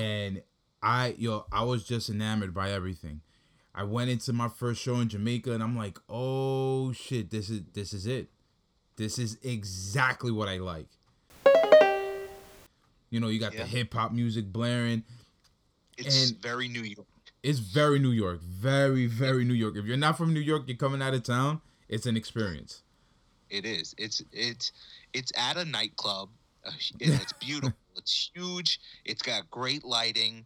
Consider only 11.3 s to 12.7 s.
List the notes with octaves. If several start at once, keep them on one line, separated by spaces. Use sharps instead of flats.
C#5
E5
G#4
D#5
G4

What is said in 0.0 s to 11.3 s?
and I yo, I was just enamored by everything. I went into my first show in Jamaica, and I'm like, oh shit, this is this is it. This is exactly what I like.